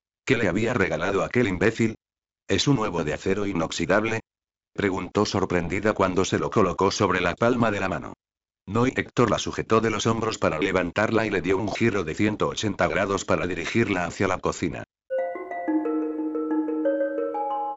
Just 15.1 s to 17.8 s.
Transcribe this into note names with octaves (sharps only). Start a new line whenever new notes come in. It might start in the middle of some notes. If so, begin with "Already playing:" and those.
Already playing: C5
F5
F#4
F5
D#4
A#4
A#4
D#4
A#4
D#4
A#4
C#5
C#5
A#4
G#5
C6